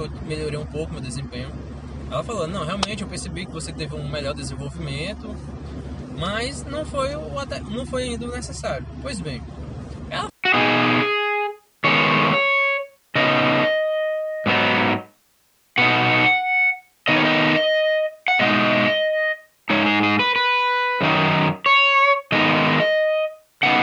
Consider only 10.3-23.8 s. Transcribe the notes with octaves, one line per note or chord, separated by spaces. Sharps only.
F#4
B2 B3 D#4 G#4
D#3 G#3 B3 C#5
C#3 B3 D#4 D#5
G#2 F#3 B3 D#4
B2 B3 D#4 F#5
D#3 B3 D#4 D#5
C#5
D#5
F#5
B2 G#3 D#4 D#5
G#2 G#3 D#4 C#5
G#4
G#4
B4
B4
F#2 D#3 F#3 D#4
C#5
D#3 G#3 B3 D#4 D#5
C#3 B3 D#4 F#5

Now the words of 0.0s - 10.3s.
eu melhorei um pouco meu desempenho. Ela falou, não, realmente eu percebi que você teve um melhor desenvolvimento, mas não foi, o, não foi ainda o necessário. Pois bem, ela